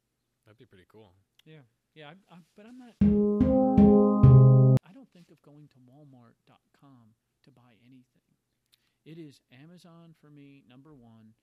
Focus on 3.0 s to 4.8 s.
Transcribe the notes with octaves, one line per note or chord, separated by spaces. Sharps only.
G#3
C4
G#3
C3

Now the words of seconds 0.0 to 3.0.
That'd be pretty cool. Yeah. Yeah, I, I, but I'm not.